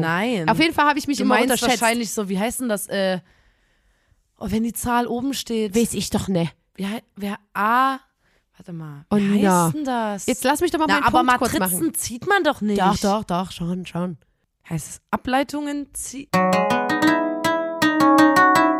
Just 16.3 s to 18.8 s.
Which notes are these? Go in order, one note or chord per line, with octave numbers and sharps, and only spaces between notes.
F#3
G#3
B3
D#4
D#4
E4
E4
D#4
C#4
D#4
F#4
E4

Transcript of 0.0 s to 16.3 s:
Nein. Auf jeden Fall habe ich mich du immer meinst unterschätzt. wahrscheinlich so, wie heißt denn das? Äh, oh, wenn die Zahl oben steht. Weiß ich doch ne. Hei- wer A. Warte mal. Oh, Wie Nina. heißt denn das? Jetzt lass mich doch mal Na, meinen aber Punkt kurz Matrizen machen. zieht man doch nicht. Doch, doch, doch, schon, schon. Heißt es Ableitungen ziehen?